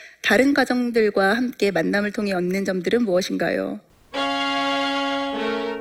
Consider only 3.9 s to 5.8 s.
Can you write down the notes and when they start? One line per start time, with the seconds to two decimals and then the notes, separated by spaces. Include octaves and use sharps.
4.14 C#4 C#5 F5
5.34 A3 A#4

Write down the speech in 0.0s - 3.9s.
다른 가정들과 함께 만남을 통해 얻는 점들은 무엇인가요?